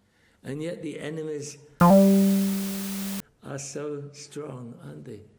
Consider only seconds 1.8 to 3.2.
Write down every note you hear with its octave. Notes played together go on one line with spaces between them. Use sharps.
F3
G3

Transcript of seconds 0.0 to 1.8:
And yet the enemies